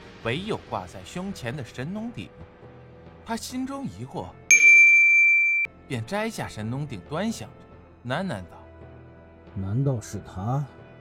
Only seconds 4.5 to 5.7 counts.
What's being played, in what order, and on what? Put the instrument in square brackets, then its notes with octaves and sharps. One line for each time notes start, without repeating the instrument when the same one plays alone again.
[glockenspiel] D7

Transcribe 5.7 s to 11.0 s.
便摘下神农鼎，端详着，喃喃道：“难道是他？